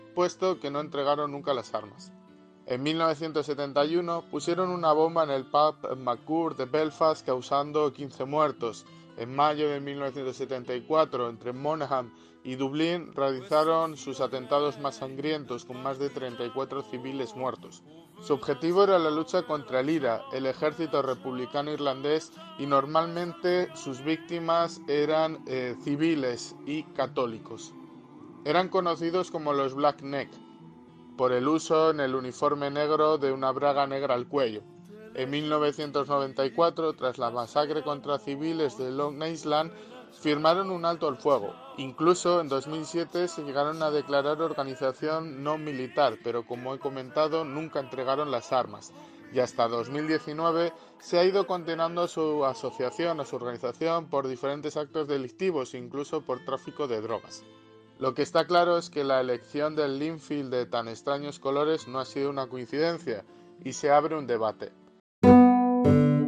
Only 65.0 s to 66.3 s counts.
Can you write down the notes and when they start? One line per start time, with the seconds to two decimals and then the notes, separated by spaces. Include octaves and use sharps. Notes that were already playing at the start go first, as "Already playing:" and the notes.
65.23 B3
65.84 D3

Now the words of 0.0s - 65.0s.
puesto que no entregaron nunca las armas. En 1971 pusieron una bomba en el pub McCourt de Belfast causando 15 muertos. En mayo de 1974, entre Monaghan y Dublín, realizaron sus atentados más sangrientos con más de 34 civiles muertos. Su objetivo era la lucha contra el IRA, el ejército republicano irlandés, y normalmente sus víctimas eran eh, civiles y católicos. Eran conocidos como los Black Neck, por el uso en el uniforme negro de una braga negra al cuello. En 1994, tras la masacre contra civiles de Long Island, firmaron un alto al fuego. Incluso en 2007 se llegaron a declarar organización no militar, pero como he comentado, nunca entregaron las armas. Y hasta 2019 se ha ido condenando su asociación, a su organización, por diferentes actos delictivos, incluso por tráfico de drogas. Lo que está claro es que la elección del Linfield de tan extraños colores no ha sido una coincidencia y se abre un debate.